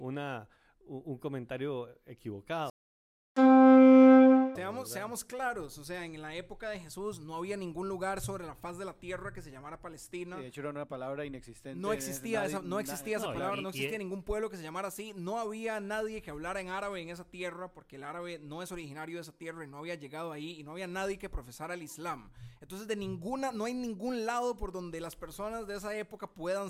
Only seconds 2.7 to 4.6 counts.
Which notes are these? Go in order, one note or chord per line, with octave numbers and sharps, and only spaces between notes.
C4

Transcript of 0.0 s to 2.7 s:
una, un comentario equivocado.